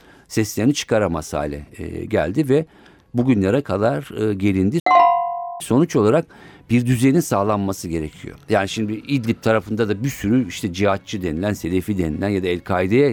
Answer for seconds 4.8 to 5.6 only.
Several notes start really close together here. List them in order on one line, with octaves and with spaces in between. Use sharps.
F#5 C6 F5 B5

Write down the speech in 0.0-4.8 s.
seslerini çıkaramaz hale e, geldi ve bugünlere kadar e, gelindi.